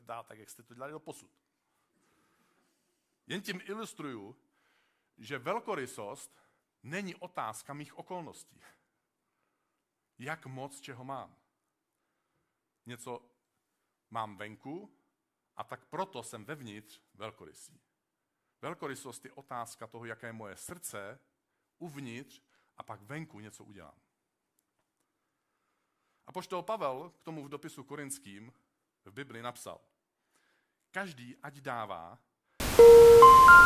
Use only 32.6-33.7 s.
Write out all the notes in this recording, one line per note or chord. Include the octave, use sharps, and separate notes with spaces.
A#4
C6
F6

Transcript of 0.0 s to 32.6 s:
dál, tak jak jste to dělali do posud. Jen tím ilustruju, že velkorysost není otázka mých okolností. Jak moc čeho mám. Něco mám venku a tak proto jsem vevnitř velkorysý. Velkorysost je otázka toho, jaké je moje srdce uvnitř a pak venku něco udělám. A poštol Pavel k tomu v dopisu korinským v Bibli napsal, každý ať dává,